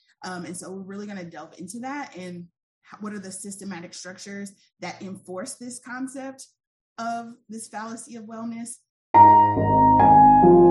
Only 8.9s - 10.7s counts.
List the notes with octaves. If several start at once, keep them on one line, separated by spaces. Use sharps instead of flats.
G#2 A#5
G#1
G#1 G#5
F3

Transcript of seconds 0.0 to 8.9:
Um, and so we're really going to delve into that and what are the systematic structures that enforce this concept of this fallacy of wellness.